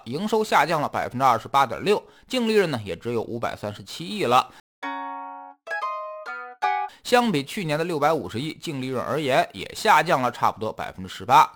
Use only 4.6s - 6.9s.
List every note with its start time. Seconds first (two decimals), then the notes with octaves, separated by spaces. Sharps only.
4.83 C#4 F#5 A#5
5.67 E5 G#5
5.82 D#5 C6
6.26 B3 F6
6.62 G4 F#5 G#5 F#6